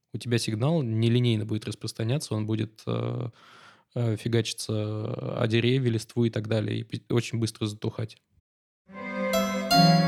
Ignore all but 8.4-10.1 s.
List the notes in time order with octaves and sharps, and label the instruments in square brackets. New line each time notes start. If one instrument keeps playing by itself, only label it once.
[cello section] G3 B3 C5
[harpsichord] E5
[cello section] E3 F#3 C#4 [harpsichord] F5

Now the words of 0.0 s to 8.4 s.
У тебя сигнал нелинейно будет распространяться, он будет э, э, фигачиться о деревья, листву и так далее, и очень быстро затухать.